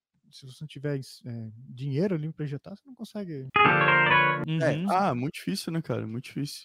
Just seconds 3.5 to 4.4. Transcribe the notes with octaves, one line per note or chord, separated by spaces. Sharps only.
G#4
D3 F3 A#3 D4 G4 A4
C#5
A#4 C5
D5
B4 C#5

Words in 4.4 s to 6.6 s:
Uhum. É, ah, muito difícil, né, cara? Muito difícil.